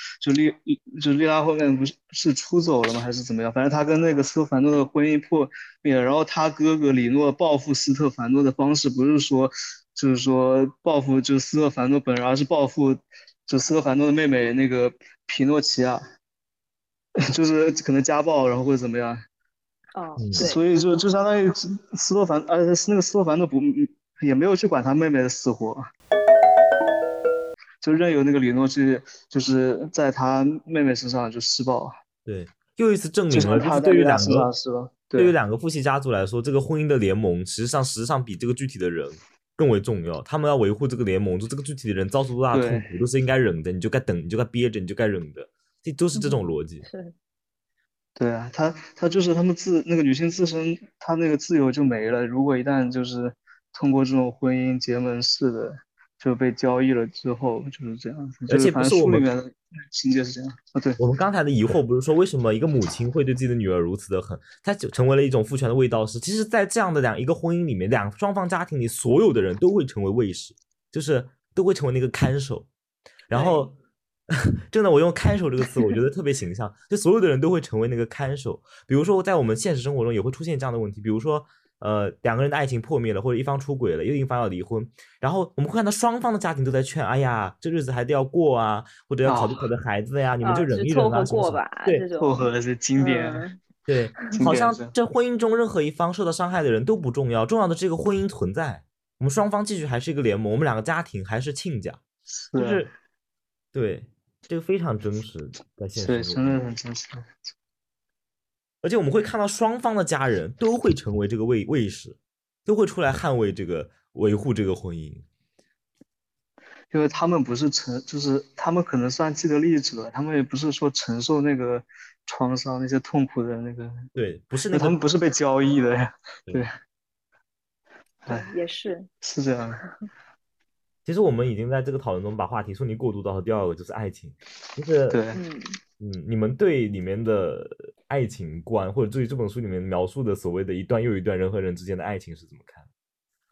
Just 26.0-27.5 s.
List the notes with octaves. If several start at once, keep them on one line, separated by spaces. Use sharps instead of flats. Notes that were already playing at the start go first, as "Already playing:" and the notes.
G#4 D#5
E5
C#5
F#5
C#5 E5
C#5
E4
D#5
B4
B4